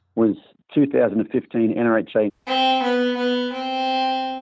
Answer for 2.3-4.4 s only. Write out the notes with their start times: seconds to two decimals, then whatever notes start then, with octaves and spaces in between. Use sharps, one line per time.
2.47 C4
2.82 B3
3.17 B3
3.52 C4